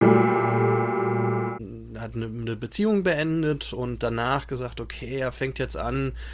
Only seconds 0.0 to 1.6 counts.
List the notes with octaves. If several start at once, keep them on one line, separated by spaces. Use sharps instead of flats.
A#2 F#3 G3 A3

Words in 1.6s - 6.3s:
hat eine, eine, Beziehung beendet und danach gesagt, okay, er fängt jetzt an,